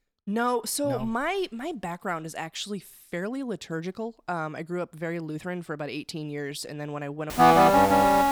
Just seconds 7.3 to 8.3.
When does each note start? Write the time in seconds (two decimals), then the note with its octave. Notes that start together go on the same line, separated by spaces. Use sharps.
7.38 E3 B3
7.55 G3 B3
7.73 G2 C#4
7.90 G3 C#4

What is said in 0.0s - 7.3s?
No, so No? my my background is actually fairly liturgical. Um, I grew up very Lutheran for about 18 years, and then when I went